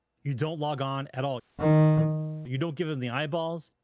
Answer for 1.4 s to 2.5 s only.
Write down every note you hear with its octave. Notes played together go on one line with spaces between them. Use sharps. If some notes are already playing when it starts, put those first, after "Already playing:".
D#3